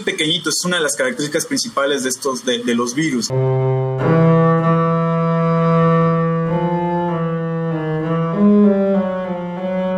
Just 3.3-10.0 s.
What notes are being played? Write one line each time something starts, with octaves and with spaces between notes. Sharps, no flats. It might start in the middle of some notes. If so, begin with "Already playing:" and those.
Already playing: C3
E3
E3
F3
E3
D#3
E3
G#3
G3
F#3
F3
F#3